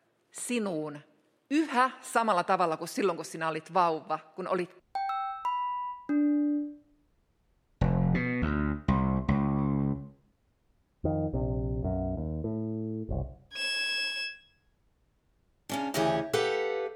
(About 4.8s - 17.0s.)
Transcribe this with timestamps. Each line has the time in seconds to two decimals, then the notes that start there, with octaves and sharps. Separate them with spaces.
4.95 G5
5.09 E6
5.45 B5
6.09 D4
7.81 F1
8.14 B2
8.42 D2
8.88 C2
9.28 C#2
11.04 F2 D#3
11.33 A#1 C3
11.83 B1 F#2
12.17 D#2
12.44 A2
13.09 F#1 C2
13.54 G#6 E7
15.69 C#3 C#4 D4
15.94 D2 C#3 E3 G4 G#4 C#5
16.33 G4 A4 B4 F5 F#5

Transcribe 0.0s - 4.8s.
sinuun yhä samalla tavalla kuin silloin, kun sinä olit vauva, kun olit